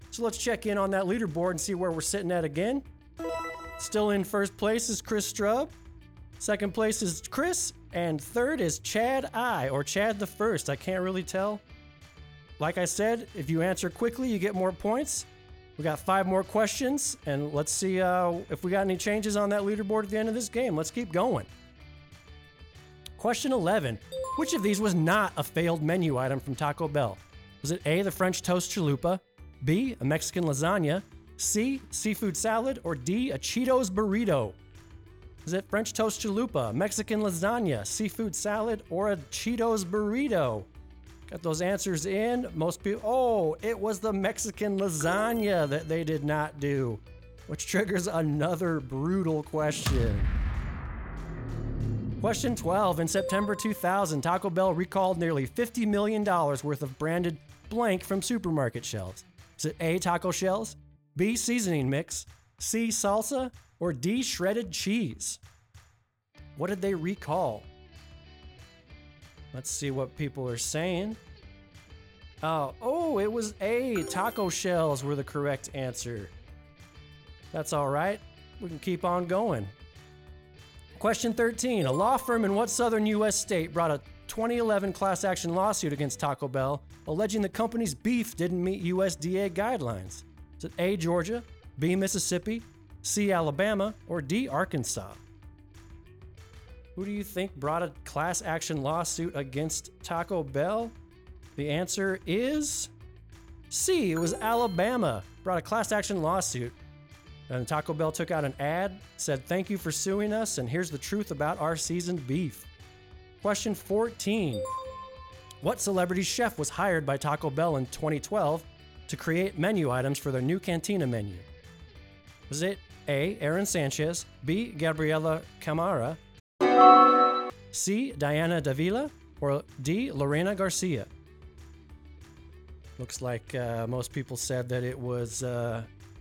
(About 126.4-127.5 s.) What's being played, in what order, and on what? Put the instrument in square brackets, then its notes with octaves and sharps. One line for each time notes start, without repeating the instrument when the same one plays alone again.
[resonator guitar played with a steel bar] B3 C4 D4 [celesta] F#4
[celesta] F#5 C#6 [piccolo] E6